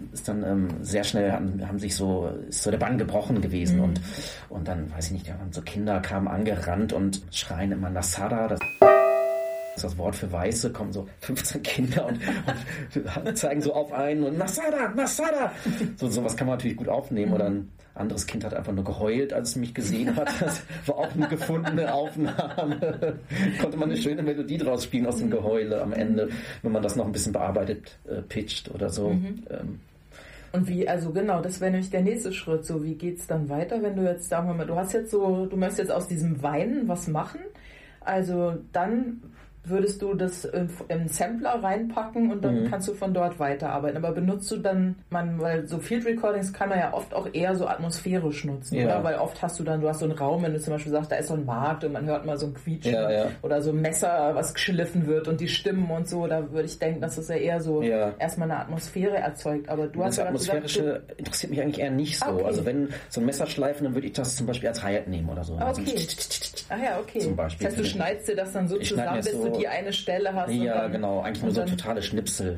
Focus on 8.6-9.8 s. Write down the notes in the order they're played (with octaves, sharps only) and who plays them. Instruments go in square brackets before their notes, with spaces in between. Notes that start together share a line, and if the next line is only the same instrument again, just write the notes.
[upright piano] D#7
[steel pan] G4 D#5 [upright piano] E5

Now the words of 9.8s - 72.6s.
ist das Wort für Weiße, kommen so 15 Kinder und, und zeigen so auf einen und Nasada, Nasada! So, sowas kann man natürlich gut aufnehmen mhm. oder ein anderes Kind hat einfach nur geheult, als es mich gesehen hat. Das war auch eine gefundene Aufnahme. Konnte man eine schöne Melodie draus spielen aus dem Geheule am Ende, wenn man das noch ein bisschen bearbeitet äh, pitcht oder so. Mhm. Ähm. Und wie, also genau, das wäre nämlich der nächste Schritt. So, wie geht's dann weiter, wenn du jetzt, sagen wir mal, du hast jetzt so, du möchtest jetzt aus diesem Weinen was machen. Also dann würdest du das im Sampler reinpacken und dann mhm. kannst du von dort weiterarbeiten. Aber benutzt du dann, man, weil so Field Recordings kann man ja oft auch eher so atmosphärisch nutzen, ja. oder? Weil oft hast du dann, du hast so einen Raum, wenn du zum Beispiel sagst, da ist so ein Markt und man hört mal so ein Quietschen ja, ja. oder so ein Messer, was geschliffen wird und die Stimmen und so, da würde ich denken, dass das ja eher so erstmal eine Atmosphäre erzeugt. Aber du das hast ja Atmosphärische gesagt, du, interessiert mich eigentlich eher nicht so. Okay. Also wenn so ein Messer schleifen, dann würde ich das zum Beispiel als Hi-Hat nehmen oder so. Ah, okay. Also, ah ja, okay. Zum Beispiel. Das heißt, du schneidest dir das dann so zusammen, bis so du die eine Stelle hast. Ja, genau. Eigentlich nur so totale Schnipsel.